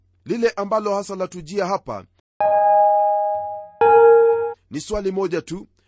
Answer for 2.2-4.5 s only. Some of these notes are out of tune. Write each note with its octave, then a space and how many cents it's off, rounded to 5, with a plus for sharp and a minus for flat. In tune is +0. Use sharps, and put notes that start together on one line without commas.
D#5 +0 G#5 -20
A#4 -15 G#5 +0